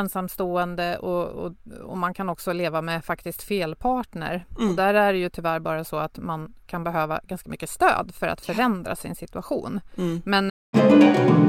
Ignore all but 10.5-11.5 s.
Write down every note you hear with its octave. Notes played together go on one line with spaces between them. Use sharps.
C#2 A#2 G#3 A3 C5 D#5
D4 B4
C#5 F#5 G5 A#5
B2 F#4
D3 E3 G#3 A#3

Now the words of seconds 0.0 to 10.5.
ensamstående och, och, och, man kan också leva med faktiskt fel partner. Mm. Och där är det ju tyvärr bara så att man kan behöva ganska mycket stöd för att förändra sin situation. Mm. Men